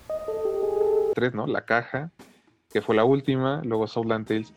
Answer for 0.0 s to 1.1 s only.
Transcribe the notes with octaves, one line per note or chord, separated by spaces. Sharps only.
D#5
A4
G4
G#4
G#4
A4